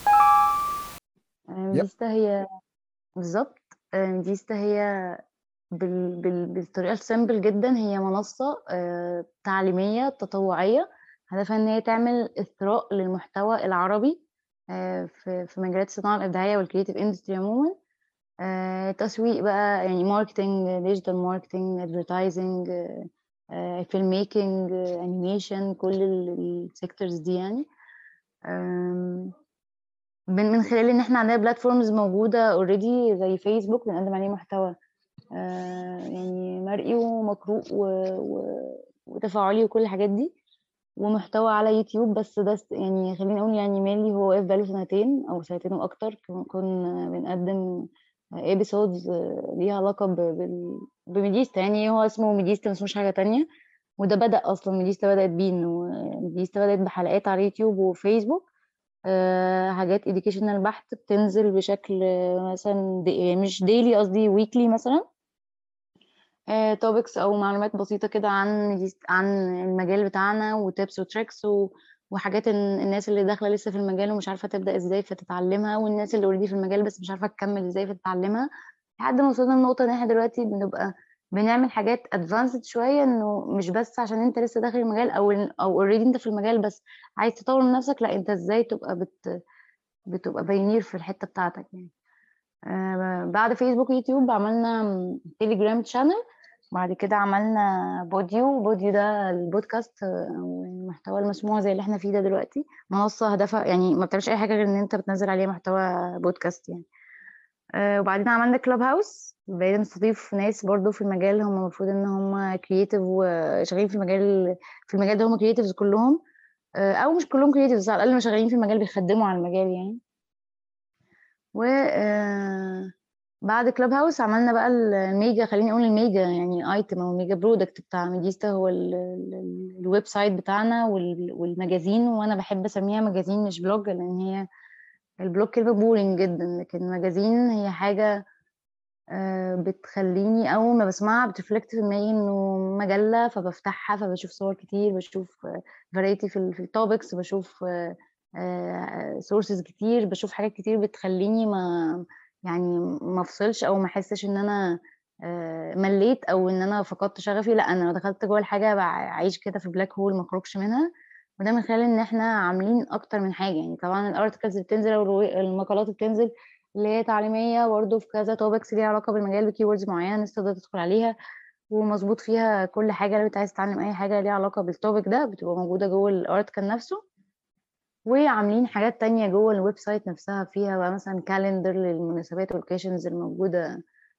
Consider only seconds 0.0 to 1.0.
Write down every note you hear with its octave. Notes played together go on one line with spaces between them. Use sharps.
G#5
E6
D6